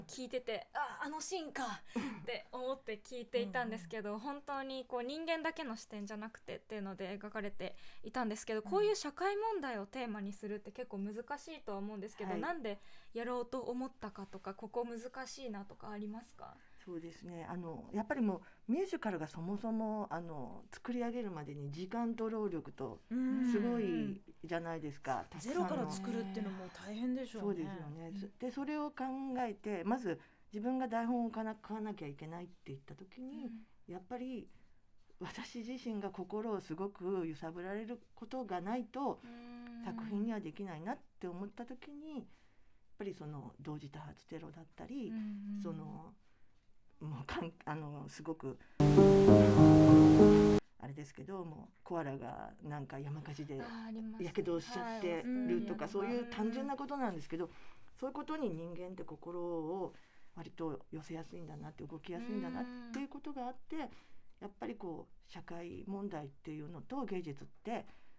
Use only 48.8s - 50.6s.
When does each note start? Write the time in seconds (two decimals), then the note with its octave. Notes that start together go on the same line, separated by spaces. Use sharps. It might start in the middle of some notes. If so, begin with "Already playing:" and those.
Already playing: D3 G3
48.97 G3
49.28 G#2
49.57 D#3
49.88 D#3
50.19 G#3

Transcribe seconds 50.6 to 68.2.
あれですけどもうコアラがなんか山火事でやけどをしちゃってるとか、そういう単純なことなんですけど、そういうことに人間って心を割と寄せやすいんだなって動きやすいんだなっていうことがあってやっぱりこう社会問題っていうのと芸術って